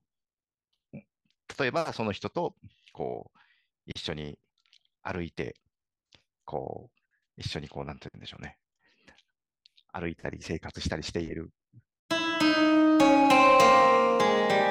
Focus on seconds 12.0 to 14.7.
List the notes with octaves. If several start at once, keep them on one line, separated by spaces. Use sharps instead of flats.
E4
D#4
C#4
C4
A#3
G#3
G3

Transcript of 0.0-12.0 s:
例えばその人と、こう、一緒に歩いて、こう、一緒にこう、なんて言うんでしょうね。歩いたり生活したりしている